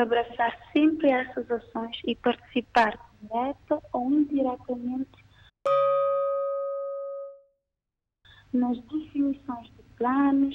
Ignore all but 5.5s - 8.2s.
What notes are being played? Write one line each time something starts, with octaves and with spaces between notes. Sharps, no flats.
C#5 D#6